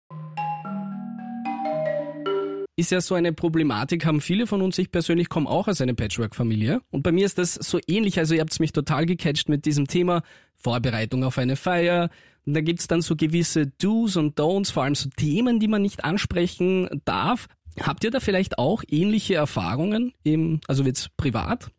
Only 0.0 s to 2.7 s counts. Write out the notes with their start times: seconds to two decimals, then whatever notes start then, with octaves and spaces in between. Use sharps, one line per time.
0.10 D#3
0.37 D#3 G#5
0.65 G3
0.92 A#3
1.19 A#3
1.45 D4 G5
1.65 D#5
1.72 D#3
1.86 D5
1.99 D4
2.26 D4 G4